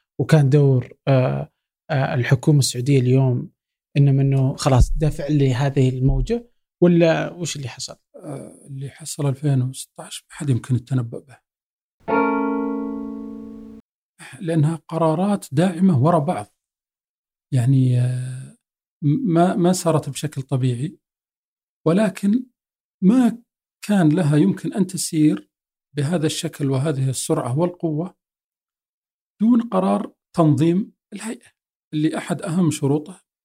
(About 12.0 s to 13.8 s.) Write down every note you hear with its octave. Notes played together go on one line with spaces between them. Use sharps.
A3 C#4 A#4